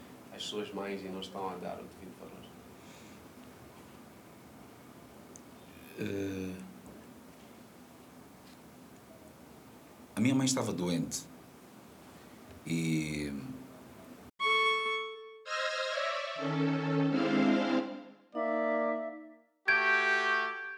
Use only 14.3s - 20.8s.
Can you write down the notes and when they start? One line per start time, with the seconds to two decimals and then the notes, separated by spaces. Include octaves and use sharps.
14.40 A4 C#6
15.44 C5 D#5 E6 F6 G#6 A#6
15.89 C#5 D5 E5
16.35 D#3 C#4 A4
17.09 G#3 C4 D4 E4 C5 F5
18.35 A#3 D#4 D5 E5
19.68 A3 F#4 G4 G6 G#6 D7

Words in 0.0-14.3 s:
as suas mães e não estão a dar o devido valor. Uh A minha mãe estava doente e